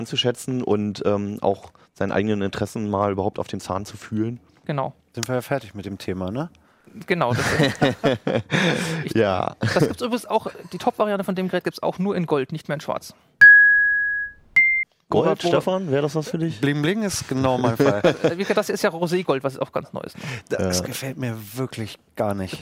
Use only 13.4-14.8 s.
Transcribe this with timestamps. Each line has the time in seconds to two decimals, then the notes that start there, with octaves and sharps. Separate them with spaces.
13.41 G#6
14.56 C7